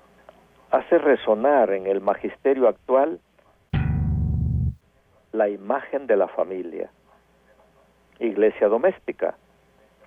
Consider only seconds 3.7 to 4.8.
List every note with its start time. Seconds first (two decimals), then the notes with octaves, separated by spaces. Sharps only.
3.73 E1 D2 G2 B2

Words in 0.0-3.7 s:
hace resonar en el magisterio actual